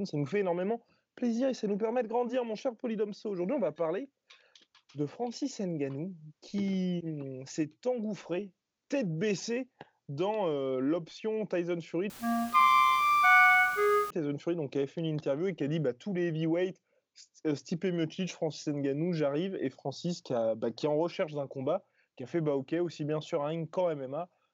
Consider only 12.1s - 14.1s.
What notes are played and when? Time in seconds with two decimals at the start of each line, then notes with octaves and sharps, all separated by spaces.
12.22 A#3
12.54 C6 D6
13.24 F#5
13.77 G#4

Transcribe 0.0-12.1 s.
Ça nous fait énormément plaisir et ça nous permet de grandir, mon cher Polydomso. Aujourd'hui, on va parler de Francis Ngannou qui s'est engouffré, tête baissée, dans euh, l'option Tyson Fury.